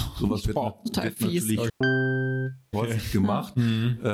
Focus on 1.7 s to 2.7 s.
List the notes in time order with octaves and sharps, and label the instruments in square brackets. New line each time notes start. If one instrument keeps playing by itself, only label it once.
[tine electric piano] C3 G6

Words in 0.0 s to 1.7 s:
Sowas wird, Boah, wird natürlich Okay.